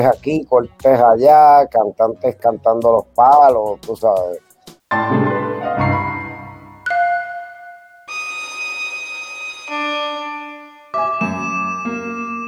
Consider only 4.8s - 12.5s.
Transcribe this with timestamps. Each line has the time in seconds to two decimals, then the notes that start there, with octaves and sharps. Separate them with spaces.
4.91 A2 D5 G5 A5 C6 A6
5.10 C3 G3 A3 D4 G#4
5.27 B4 C6
5.61 D#5 F5 F#5
5.77 C2 G2 A#5 C#6 C7
5.92 B5
6.86 F5 F#6
8.09 D#6
9.70 D4
10.94 E5 G#5 D6
11.21 F#2 E7
11.85 A#3